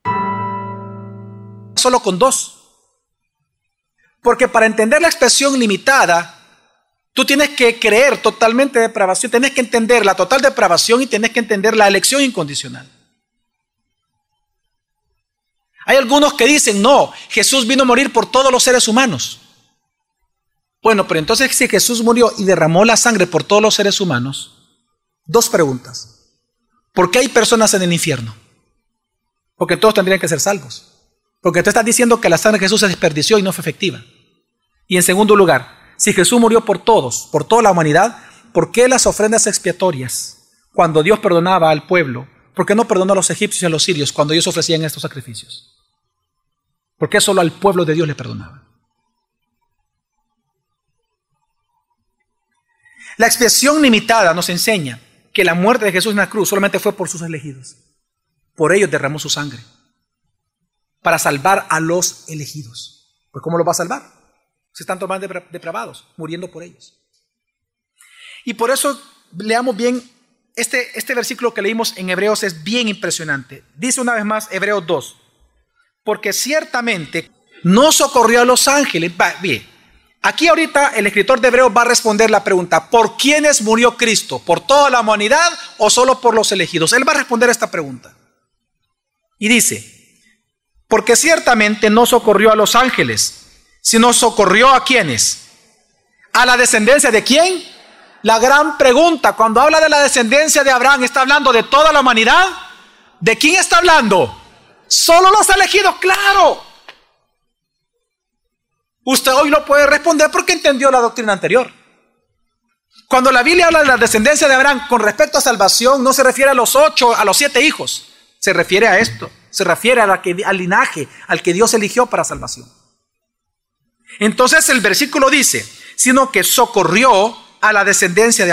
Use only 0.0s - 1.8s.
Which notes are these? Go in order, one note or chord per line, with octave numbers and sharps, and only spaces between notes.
A2 G3 B5 E6 B6